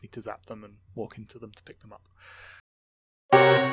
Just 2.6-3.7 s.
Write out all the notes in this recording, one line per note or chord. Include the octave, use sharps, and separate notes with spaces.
C3 F#4 G4 A#4 C#5